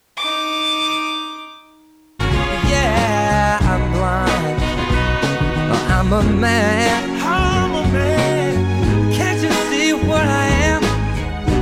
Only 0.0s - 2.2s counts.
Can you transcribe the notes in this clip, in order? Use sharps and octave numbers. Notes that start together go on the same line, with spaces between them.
D#4 D6